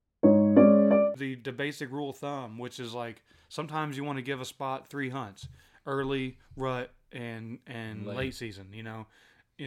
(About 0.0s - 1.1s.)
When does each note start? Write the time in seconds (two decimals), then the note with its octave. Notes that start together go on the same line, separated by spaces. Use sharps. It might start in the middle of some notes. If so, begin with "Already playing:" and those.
0.23 G#2 C#5
0.56 G#3 C#4 D5
0.91 D5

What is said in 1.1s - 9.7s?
the the basic rule of thumb, which is like sometimes you want to give a spot three hunts, early, rut, and and Late. late, season. You know, you